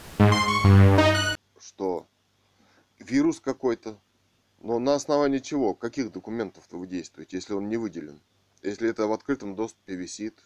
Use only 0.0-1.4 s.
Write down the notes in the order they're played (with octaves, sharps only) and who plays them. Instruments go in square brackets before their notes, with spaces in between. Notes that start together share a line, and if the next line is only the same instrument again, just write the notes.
[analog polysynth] G#2
C6
C#6
G2
D#4
F#6